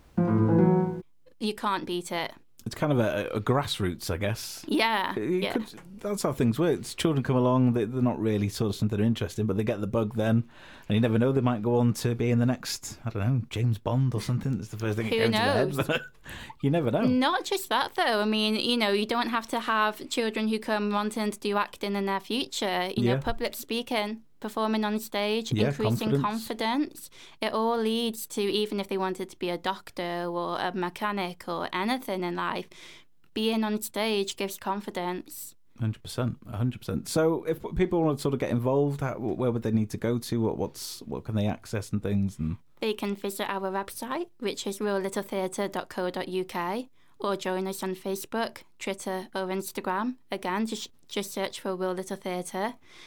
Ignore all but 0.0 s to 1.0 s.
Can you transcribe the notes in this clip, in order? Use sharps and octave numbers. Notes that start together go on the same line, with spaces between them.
F3
A2
A2
E3
F#3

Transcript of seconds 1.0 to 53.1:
you can't beat it. It's kind of a, a grassroots, I guess. Yeah. Yeah. could- that's how things work. It's children come along, they, they're not really sort of something they're interested in, but they get the bug then, and you never know, they might go on to be in the next, I don't know, James Bond or something. That's the first thing that came to the knows? head. you never know. Not just that, though. I mean, you know, you don't have to have children who come wanting to do acting in their future. You Yeah. know, public speaking, performing on stage, Yeah, increasing confidence. confidence. It all leads to, even if they wanted to be a doctor or a mechanic or anything in life, being on stage gives confidence. Hundred percent, hundred percent. So, if people want to sort of get involved, how, where would they need to go to? What what's what can they access and things? And They can visit our website, which is rhyllittletheatre.co.uk, or join us on Facebook, Twitter, or Instagram. Again, just just search for Rhyl Little Theatre.